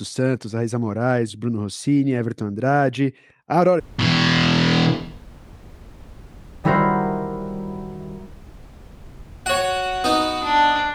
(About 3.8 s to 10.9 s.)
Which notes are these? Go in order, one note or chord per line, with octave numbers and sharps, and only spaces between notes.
B2 E3
D#3 G3 E4 F#4 A#4 C5
F#4 C#5 F#5
B3 D#4
D4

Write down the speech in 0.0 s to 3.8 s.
Santos, a Raíza Moraes, Bruno Rossini, Everton Andrade, Aurora